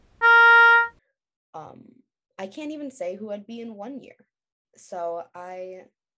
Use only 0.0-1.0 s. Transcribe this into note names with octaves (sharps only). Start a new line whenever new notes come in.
A#4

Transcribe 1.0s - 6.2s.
Um, I can't even say who I'd be in one year. So I